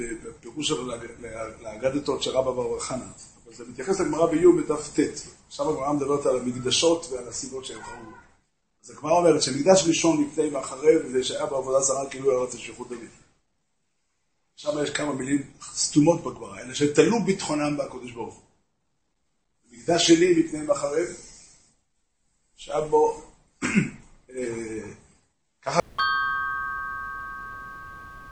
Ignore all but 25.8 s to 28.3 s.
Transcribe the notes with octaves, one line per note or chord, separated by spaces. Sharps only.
C#6 D#6 G6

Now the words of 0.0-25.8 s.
בפירוש לאגדתות של רבא בר חנה, אבל זה מתייחס לגמרא באיום בדף ט', עכשיו הגמרא מדברת על המקדשות ועל הסיבות שהם קראו. אז הגמרא אומרת שמקדש ראשון לפני ואחרי, וזה שהיה בעבודה זרה כאילו היה רצה שפיכות דמים. שם יש כמה מילים סתומות בגמרא, אלה שתלו ביטחונם בקודש ברוך הוא. מקדש שני לפני ואחרי, שהיה בו אה, ככה